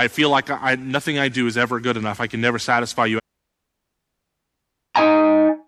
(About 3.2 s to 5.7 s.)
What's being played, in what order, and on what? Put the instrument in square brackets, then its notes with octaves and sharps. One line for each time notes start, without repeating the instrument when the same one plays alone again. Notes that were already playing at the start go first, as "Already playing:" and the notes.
[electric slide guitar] D#4 D#5 G#5 A#5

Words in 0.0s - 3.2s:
I feel like I, nothing I do is ever good enough. I can never satisfy you.